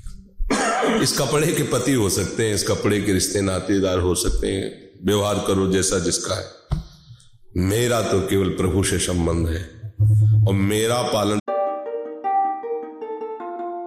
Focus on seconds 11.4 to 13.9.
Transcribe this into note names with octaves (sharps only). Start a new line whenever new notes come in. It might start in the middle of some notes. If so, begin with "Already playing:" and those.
G4 D5
D#4
A#4
D#4
G4
D#4
A#4
D#4
A4
A4
F4
F4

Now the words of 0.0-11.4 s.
इस कपड़े के पति हो सकते हैं, इस कपड़े के रिश्ते नातेदार हो सकते हैं। व्यवहार करो जैसा जिसका है। मेरा तो केवल प्रभु से संबंध है और मेरा पालन